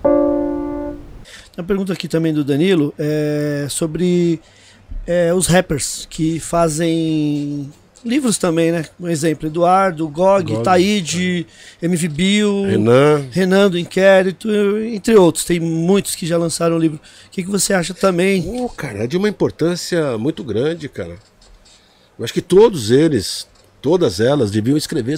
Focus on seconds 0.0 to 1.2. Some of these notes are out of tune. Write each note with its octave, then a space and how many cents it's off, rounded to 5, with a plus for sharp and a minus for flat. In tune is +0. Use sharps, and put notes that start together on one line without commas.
D4 -15 F4 +0 C#5 -35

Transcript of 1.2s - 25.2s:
Uma pergunta aqui também do Danilo é, sobre é, os rappers que fazem livros também, né? Um exemplo, Eduardo, Gog, Gog, Taíde, MV Bill, Renan. Renan do Inquérito, entre outros. Tem muitos que já lançaram livro. O que, que você acha também? Pô, cara, é de uma importância muito grande, cara. Eu acho que todos eles, todas elas, deviam escrever